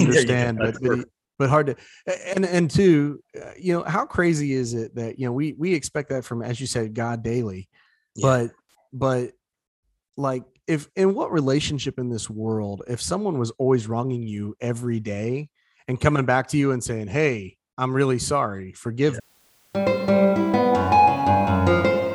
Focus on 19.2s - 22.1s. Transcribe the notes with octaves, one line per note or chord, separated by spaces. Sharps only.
G3
C5
G3
E4
B3
F#2
G#5
C#3
G2
F#2
F3
C5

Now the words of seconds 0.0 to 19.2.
to understand, but, but but hard to and and two, uh, you know, how crazy is it that you know we we expect that from as you said God daily. Yeah. But but like if in what relationship in this world if someone was always wronging you every day and coming back to you and saying hey i'm really sorry forgive yeah.